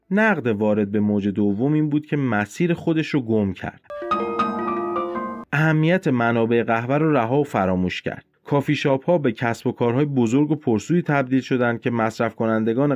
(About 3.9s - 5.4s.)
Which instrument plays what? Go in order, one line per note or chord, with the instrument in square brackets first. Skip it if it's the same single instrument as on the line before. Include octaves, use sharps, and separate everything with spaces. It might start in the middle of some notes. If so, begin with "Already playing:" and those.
Already playing: [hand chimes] D5
F4
[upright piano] D#6
[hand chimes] A#4
[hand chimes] A#3 [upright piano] D#6
[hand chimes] F4
[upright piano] D6
[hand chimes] F4
[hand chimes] C5 [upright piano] D6
[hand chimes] A#3 [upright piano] C6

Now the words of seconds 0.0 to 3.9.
نقد وارد به موج دوم این بود که مسیر خودش رو گم کرد.